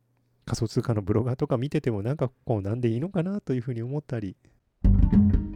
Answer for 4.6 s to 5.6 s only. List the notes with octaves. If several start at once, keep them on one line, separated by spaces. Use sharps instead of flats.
G1
C4 D4
F#2 G#3
D#4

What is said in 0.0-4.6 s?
仮想通貨のブロガーとか見ててもなんかこうなんでいいのかなというふうに思ったり、